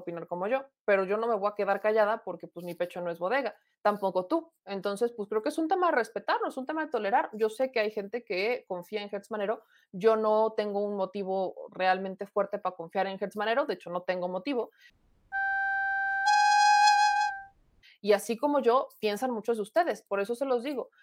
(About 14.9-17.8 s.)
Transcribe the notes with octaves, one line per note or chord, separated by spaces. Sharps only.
G5
G#5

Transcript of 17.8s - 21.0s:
y así como yo, piensan muchos de ustedes, por eso se los digo.